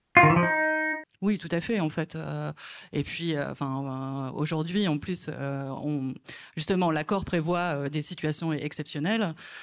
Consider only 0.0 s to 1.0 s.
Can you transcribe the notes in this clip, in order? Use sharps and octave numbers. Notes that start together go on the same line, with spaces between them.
F4
D#3
E3
F3
D#4